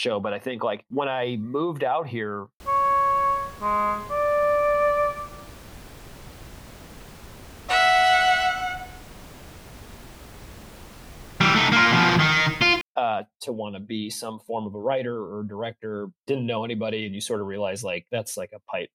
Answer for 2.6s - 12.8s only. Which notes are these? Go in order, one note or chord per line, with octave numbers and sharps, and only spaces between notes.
C#5
G#3
D5
E5 F#5
E3 G3
A3 D#4
A#3 F4
B2 F3
D#3
F4